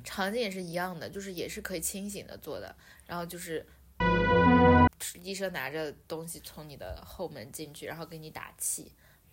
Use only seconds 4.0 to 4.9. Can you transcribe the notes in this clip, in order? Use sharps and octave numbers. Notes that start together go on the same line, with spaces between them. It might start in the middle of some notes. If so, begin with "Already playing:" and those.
Already playing: G#1 F3 B4
G#1
F2
B3
D#3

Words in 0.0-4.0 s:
肠镜也是一样的，就是也是可以清醒的做的，然后就是